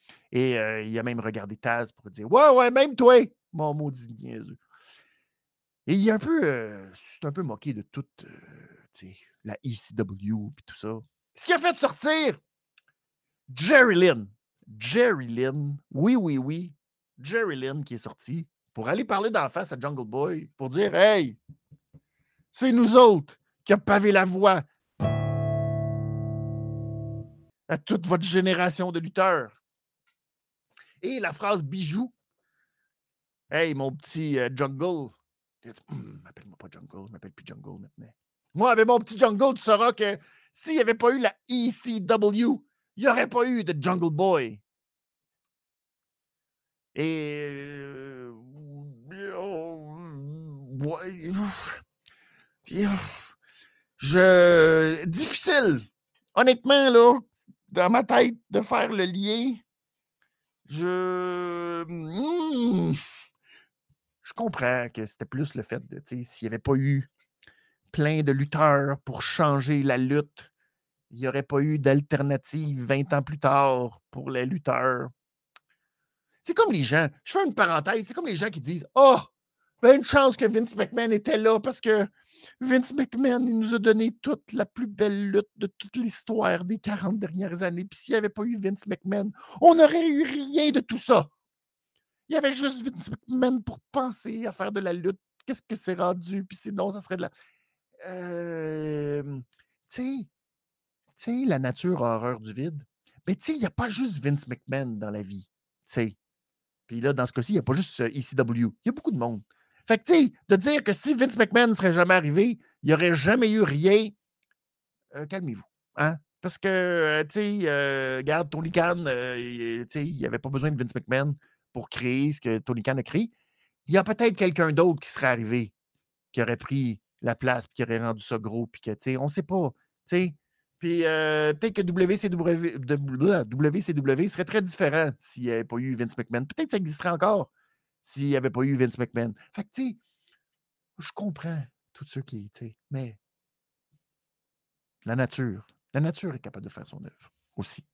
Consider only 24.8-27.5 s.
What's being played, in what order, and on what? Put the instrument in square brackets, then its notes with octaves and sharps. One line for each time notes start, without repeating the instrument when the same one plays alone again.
[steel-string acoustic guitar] D2 A2 E5